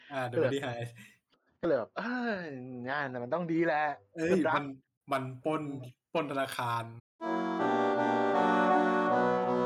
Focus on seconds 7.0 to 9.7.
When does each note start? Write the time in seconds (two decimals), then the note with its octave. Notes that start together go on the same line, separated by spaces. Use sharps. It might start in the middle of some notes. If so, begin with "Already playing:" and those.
7.21 F#3 A#3 E4
7.58 B2 A#3 D4 G4
7.95 B2 A#3 D4 G4
8.32 F#3 A#3 D4 F#4
8.69 F#3 A#3 D4 F#4
9.07 B2 F#3 B3
9.44 B2 F#3 B3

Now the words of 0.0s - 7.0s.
อ่าเดวิดไฮก็เลยแบบเอ้ยงานน่ะมันต้องดีแหละเอ้ยรัมันมันปล้นปล้นธนาคาร